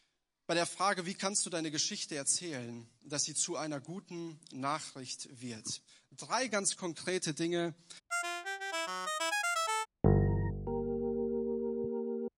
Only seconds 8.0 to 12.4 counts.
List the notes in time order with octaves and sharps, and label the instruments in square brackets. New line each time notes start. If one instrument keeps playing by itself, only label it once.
[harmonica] F5
F4
G4
G4
E4
F#3
D#5
E4
G#5
F5
E5
A4
[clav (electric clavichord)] G1 [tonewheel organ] G2 E3 A#5
[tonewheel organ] A#3 G4 A#4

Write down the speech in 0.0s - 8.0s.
bei der Frage, wie kannst du deine Geschichte erzählen, dass sie zu einer guten Nachricht wird. Drei ganz konkrete Dinge,